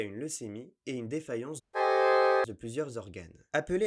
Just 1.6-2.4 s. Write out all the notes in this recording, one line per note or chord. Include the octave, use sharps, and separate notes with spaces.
G4 A4 C5 D#5 G#5